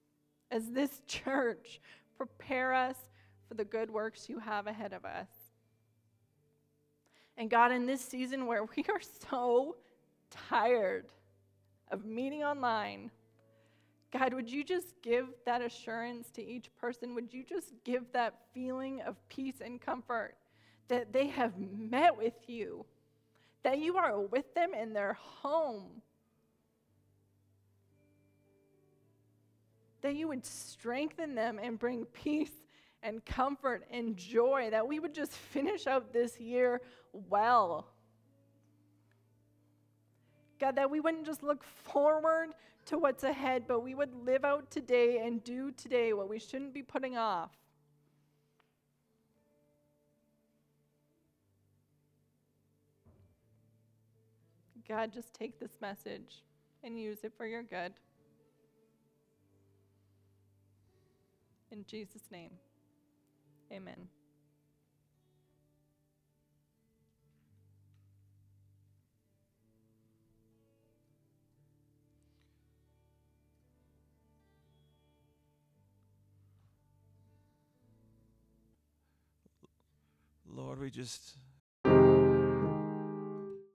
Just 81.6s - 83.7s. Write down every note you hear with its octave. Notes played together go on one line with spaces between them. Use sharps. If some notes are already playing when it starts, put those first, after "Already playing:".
F2 C3 D#3 G#3 G4
D#3 G#3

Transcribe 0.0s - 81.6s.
As this church, prepare us for the good works you have ahead of us. And God, in this season where we are so tired of meeting online, God, would you just give that assurance to each person? Would you just give that feeling of peace and comfort that they have met with you, that you are with them in their home, that you would strengthen them and bring peace and comfort and joy, that we would just finish out this year well. God, that we wouldn't just look forward to what's ahead, but we would live out today and do today what we shouldn't be putting off. God, just take this message and use it for your good. In Jesus' name. Amen. Lord, we just